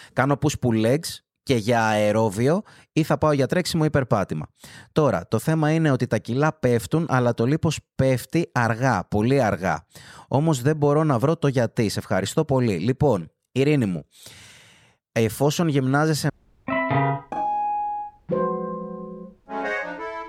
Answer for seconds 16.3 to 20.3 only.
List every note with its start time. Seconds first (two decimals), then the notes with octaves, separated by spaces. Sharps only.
16.68 C4 E5 B5
16.91 C#3 G4 A#4 B4
17.32 G#5
18.29 F3 F#3 G#3 F#4 B4 C5
19.48 F#3 G#3 A3 C#4
19.63 G#4 C5 C#5 D#5 F#5
19.82 F3 D4 D#4
19.99 E4 A4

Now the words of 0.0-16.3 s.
Κάνω push-pull legs και για αερόβιο ή θα πάω για τρέξιμο ή περπάτημα. Τώρα, το θέμα είναι ότι τα κιλά πέφτουν, αλλά το λίπος πέφτει αργά, πολύ αργά. Όμως δεν μπορώ να βρω το γιατί. Σε ευχαριστώ πολύ. Λοιπόν, Ειρήνη μου, εφόσον γυμνάζεσαι